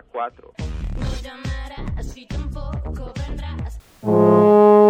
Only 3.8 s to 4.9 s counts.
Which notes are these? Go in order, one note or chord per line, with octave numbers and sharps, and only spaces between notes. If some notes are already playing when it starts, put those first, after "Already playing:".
A2 F3 G#3